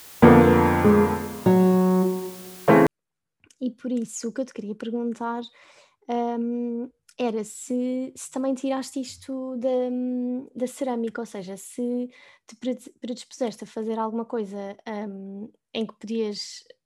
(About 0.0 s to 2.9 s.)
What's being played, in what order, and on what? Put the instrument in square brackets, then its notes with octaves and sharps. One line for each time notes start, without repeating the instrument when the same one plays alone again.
[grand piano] F2 D3 F3 A#3 [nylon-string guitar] B3
[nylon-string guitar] G#3
F#3
[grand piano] C#3 E3 A3 C4